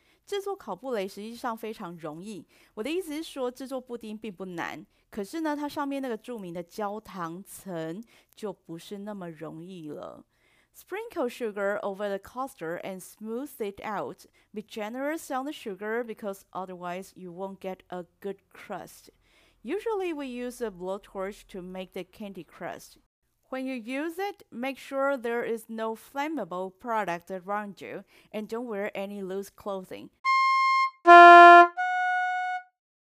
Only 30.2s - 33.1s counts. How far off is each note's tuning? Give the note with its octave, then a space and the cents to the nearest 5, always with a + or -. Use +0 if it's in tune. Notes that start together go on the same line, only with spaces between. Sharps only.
C6 +30
F4 -10
F#5 -20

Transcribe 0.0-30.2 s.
制作烤布雷实际上非常容易。我的意思是说，制作布丁并不难，可是呢，它上面那个着名的焦糖层就不是那么容易了。Sprinkle sugar over the custard and smooth it out. Be generous on the sugar because otherwise you won't get a good crust. Usually we use a blowtorch to make the candy crust. When you use it, make sure there is no flammable product around you and don't wear any loose clothing.